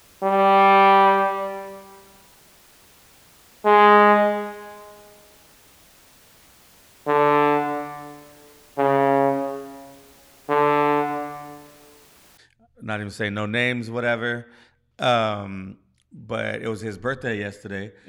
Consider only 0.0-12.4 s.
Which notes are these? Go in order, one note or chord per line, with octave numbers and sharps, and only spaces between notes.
G3
G#3
D3
C#3
D3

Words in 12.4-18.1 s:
not even saying no names, whatever. Um, but it was his birthday yesterday.